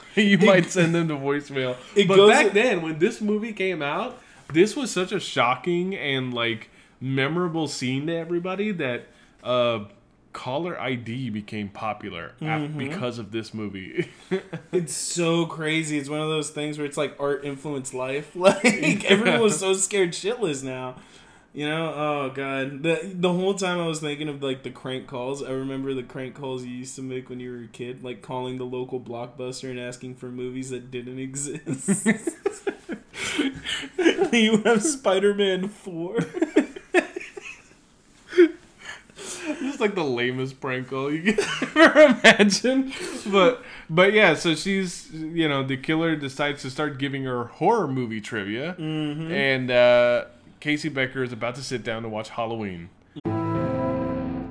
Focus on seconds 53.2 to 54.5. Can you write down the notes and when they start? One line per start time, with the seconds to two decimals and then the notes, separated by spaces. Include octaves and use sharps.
53.25 A2 E3 E4
53.55 F1 D#2 C3 C5